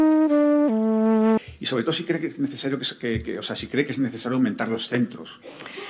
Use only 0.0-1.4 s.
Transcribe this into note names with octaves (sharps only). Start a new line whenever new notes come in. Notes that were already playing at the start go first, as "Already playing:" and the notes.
Already playing: D#4
D4
A3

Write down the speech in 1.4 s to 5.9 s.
Y sobre todo si cree que es necesario que, o sea, si cree que es necesario aumentar los centros.